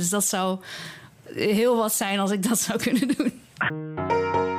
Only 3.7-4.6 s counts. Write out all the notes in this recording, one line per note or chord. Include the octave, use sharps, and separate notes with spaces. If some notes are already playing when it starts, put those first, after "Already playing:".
Already playing: D#3
F#2
A#4
F#2 A#4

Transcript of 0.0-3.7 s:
Dus dat zou heel wat zijn als ik dat zou kunnen doen.